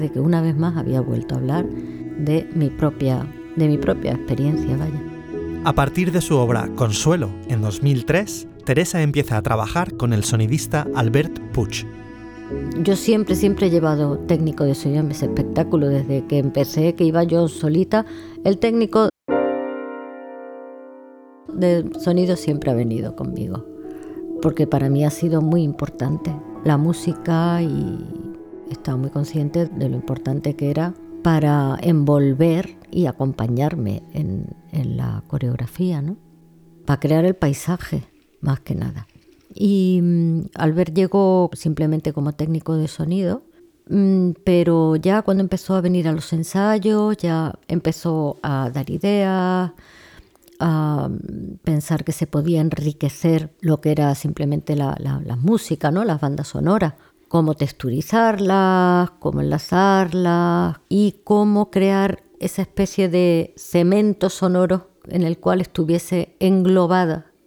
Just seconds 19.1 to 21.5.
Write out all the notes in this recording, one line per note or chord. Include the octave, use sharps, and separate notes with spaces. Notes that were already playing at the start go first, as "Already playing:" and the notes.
C4 D4 G4 A#4 D5 F5